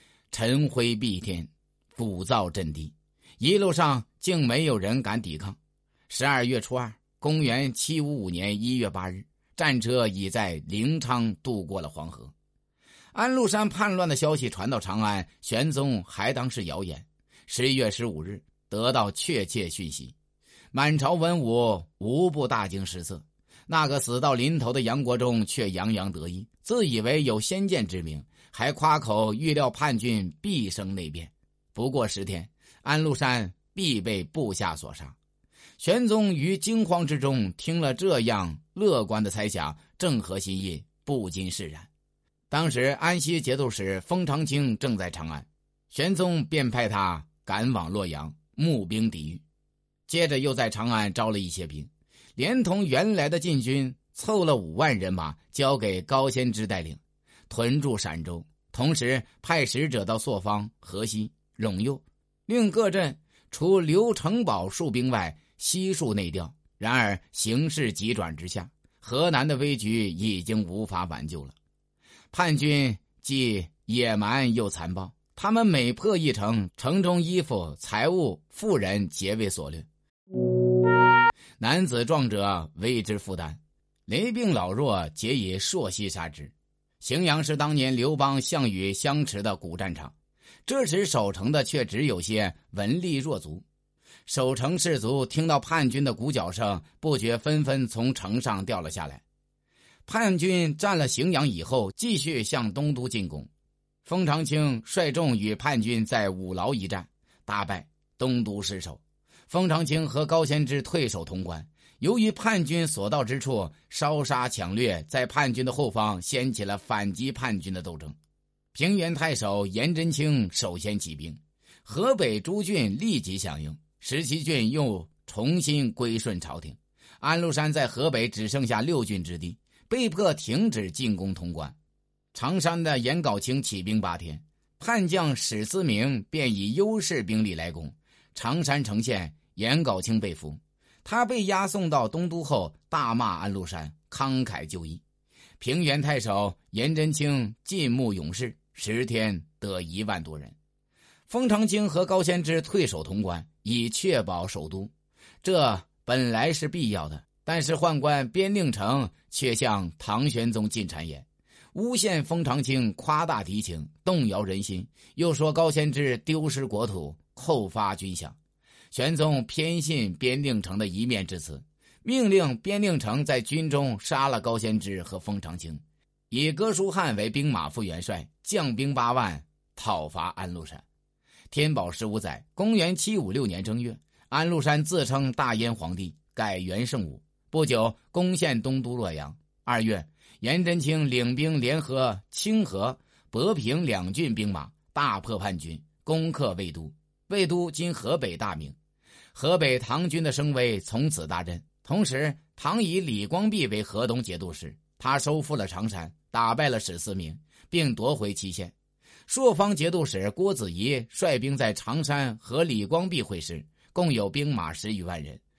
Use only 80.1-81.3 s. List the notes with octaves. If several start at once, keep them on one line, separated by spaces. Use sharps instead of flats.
B2 F#3
A#4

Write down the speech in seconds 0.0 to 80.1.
晨辉蔽天，鼓噪震地，一路上竟没有人敢抵抗。十二月初二，公元七五五年一月八日，战车已在临昌渡过了黄河。安禄山叛乱的消息传到长安，玄宗还当是谣言。十一月十五日，得到确切讯息。满朝文武无不大惊失色，那个死到临头的杨国忠却洋洋得意，自以为有先见之明，还夸口预料叛军必生内变。不过十天，安禄山必被部下所杀。玄宗于惊慌之中听了这样乐观的猜想，正合心意，不禁释然。当时安西节度使封长清正在长安，玄宗便派他赶往洛阳，募兵抵御。接着又在长安招了一些兵，连同原来的禁军凑了五万人马，交给高仙芝带领，屯驻陕州。同时派使者到朔方、河西、陇右，令各镇除留城堡戍兵外，悉数内调。然而形势急转直下，河南的危局已经无法挽救了。叛军既野蛮又残暴，他们每破一城，城中衣服、财物、妇人皆为所掠。